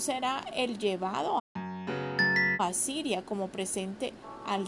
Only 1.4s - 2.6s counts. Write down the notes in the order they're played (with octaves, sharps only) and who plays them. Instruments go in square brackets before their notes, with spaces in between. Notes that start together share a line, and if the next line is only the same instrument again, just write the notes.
[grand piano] F#2
C#3 F#3 B3
[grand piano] F#2 [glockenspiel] A6
[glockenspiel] B6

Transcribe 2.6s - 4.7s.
a Siria como presente al